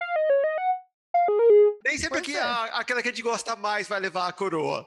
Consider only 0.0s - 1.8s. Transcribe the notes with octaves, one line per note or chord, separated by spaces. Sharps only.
F5
D#5
C#5
D#5
F#5
F5
G#4
A#4
G#4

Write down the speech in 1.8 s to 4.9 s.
Nem sempre Pois que é. a- aquela que a gente gosta mais vai levar a coroa.